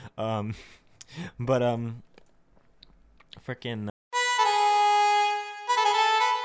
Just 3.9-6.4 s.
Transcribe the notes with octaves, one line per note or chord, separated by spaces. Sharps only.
B4
A4
G#4
B4
A4
G#4
A4
B4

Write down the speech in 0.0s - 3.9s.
Um, but um, freaking,